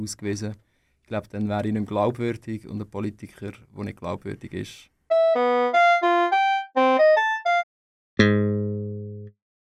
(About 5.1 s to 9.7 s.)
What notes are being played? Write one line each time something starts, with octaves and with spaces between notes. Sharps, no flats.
E5
B3
F5
F4
G5
C4
D#5
A5
F5
G#2